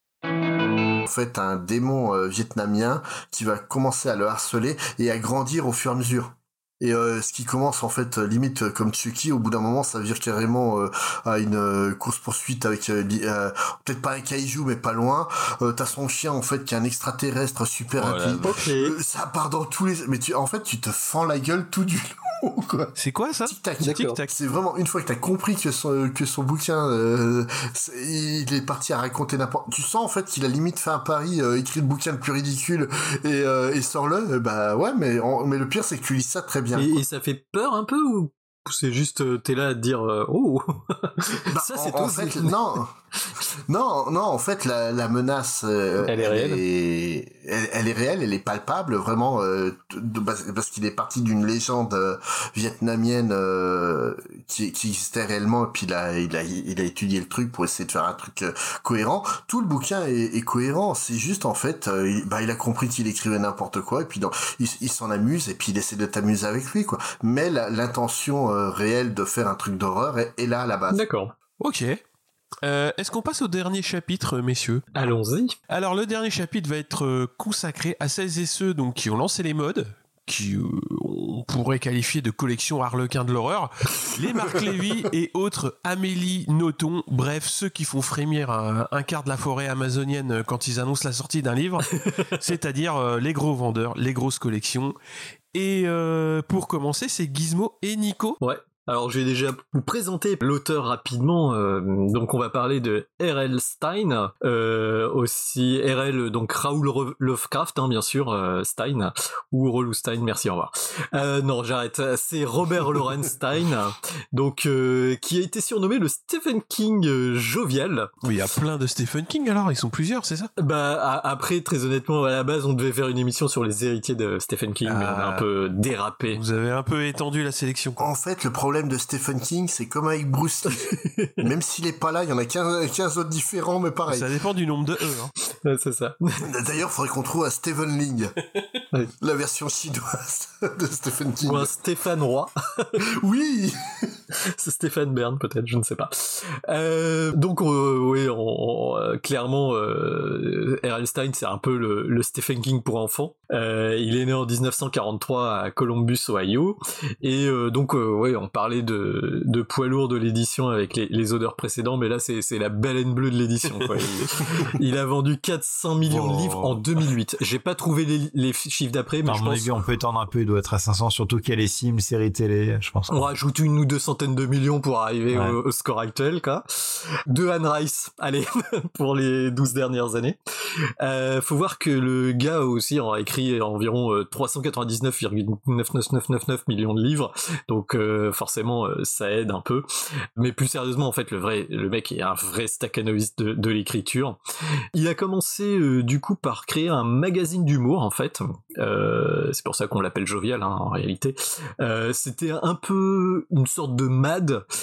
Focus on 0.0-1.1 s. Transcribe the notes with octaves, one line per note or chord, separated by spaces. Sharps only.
E3 C#4
D#4
A2 B4
A4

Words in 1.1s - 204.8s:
fait un démon euh, vietnamien qui va commencer à le harceler et à grandir au fur et à mesure. Et euh, ce qui commence en fait limite euh, comme Chucky, au bout d'un moment ça vire carrément euh, à une euh, course poursuite avec euh, euh, peut-être pas un kaiju mais pas loin. Euh, T'as son chien en fait qui est un extraterrestre super Oh la rapide. Ok. Euh, ça part dans tous les. Mais tu, en fait tu te fends la gueule tout du long quoi. c'est quoi ça Tic tac. D'accord. Tic tac. C'est vraiment une fois que t'as compris que son que son bouquin euh, c'est- il est parti à raconter n'importe. Tu sens en fait qu'il a limite fait un pari, euh, écrit le bouquin le plus ridicule et, euh, et sort-le. euh, Bah ouais, mais en- mais le pire c'est que tu lis ça très bien. Et, ça fait peur un peu ou c'est juste t'es là à te dire oh Bah, ça en- c'est en, tout. fait non non non en fait la, la menace euh, Elle est réelle. est- elle, elle est réelle elle est palpable vraiment euh, de- parce, qu'il est parti d'une légende euh, vietnamienne euh, qui, qui existait réellement et puis il a, il a il a étudié le truc pour essayer de faire un truc euh, cohérent tout le bouquin est, est cohérent c'est juste en fait euh, il, bah, il a compris qu'il écrivait n'importe quoi et puis dans, il, il s'en amuse et puis il essaie de t'amuser avec lui quoi mais la- l'intention euh, réelle de faire un truc d'horreur est, est là à la base D'accord. Ok. Euh, Est-ce qu'on passe au dernier chapitre, euh, messieurs? Allons-y. Alors le dernier chapitre va être euh, consacré à celles et ceux donc qui ont lancé les modes, qui euh, on pourrait qualifier de collection harlequin de l'horreur, les Marc Lévy et autres Amélie Nothomb, bref ceux qui font frémir un, un quart de la forêt amazonienne quand ils annoncent la sortie d'un livre, c'est-à-dire euh, les gros vendeurs, les grosses collections. Et euh, pour commencer, c'est Gizmo et Nico. Ouais. Alors, je vais déjà vous présenter l'auteur rapidement. Euh, donc, on va parler de R.L. Stein, euh, aussi R.L. donc Raoul Lovecraft, hein, bien sûr, euh, Stein ou Rolou Stein. Merci, au revoir. Euh, non, j'arrête. C'est Robert Lawrence Stein, donc euh, qui a été surnommé le Stephen King jovial. Oui, il y a plein de Stephen King. Alors, ils sont plusieurs, c'est ça? Bah après, très honnêtement, à la base, on devait faire une émission sur les héritiers de Stephen King, mais on a un peu dérapé. Vous avez un peu étendu la sélection. En fait, le problème de Stephen King, c'est comme avec Bruce Lee. Même s'il est pas là, il y en a 15, 15 autres différents, mais pareil. Ça dépend du nombre de E. Hein. c'est ça. D'ailleurs, faudrait qu'on trouve un Stephen Ling. La version chinoise de Stephen King. Ou un Stéphane Roy. oui C'est Stéphane Bern, peut-être, je ne sais pas. Euh, donc, euh, oui, on, euh, clairement, euh, R.L. Stein, c'est un peu le, le, Stephen King pour enfants. Euh, il est né en 1943 à Columbus, Ohio. Et euh, donc, oui, on parlait de, de poids lourd de l'édition avec les, les, odeurs précédents, mais là, c'est la baleine bleue de l'édition. il, il, a vendu 400 millions oh. de livres en 2008. J'ai pas trouvé les, les chiffres d'après, mais je mon pense... avis, on peut étendre un peu, il doit être à 500, surtout qu'il y a les Sims, séries télé, je pense. On rajoute une ou deux centaines de millions pour arriver ouais. au, au, score actuel, quoi. De Anne Rice, allez, pour les 12 dernières années. Euh, faut voir que le gars aussi a écrit environ 399,99999 millions de livres, donc euh, forcément euh, ça aide un peu. Mais plus sérieusement, en fait, le vrai, le mec est un vrai staccanoviste de, de l'écriture. Il a commencé euh, du coup par créer un magazine d'humour, en fait. Euh, c'est pour ça qu'on l'appelle jovial, hein, en réalité. C'était un peu une sorte de mad,